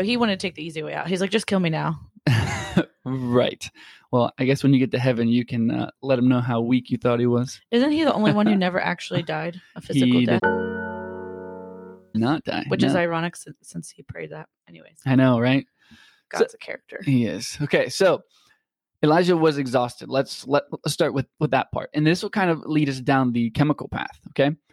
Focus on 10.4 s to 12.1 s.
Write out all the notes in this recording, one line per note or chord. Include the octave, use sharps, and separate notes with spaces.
F#2 A3 A#4 A5 F#6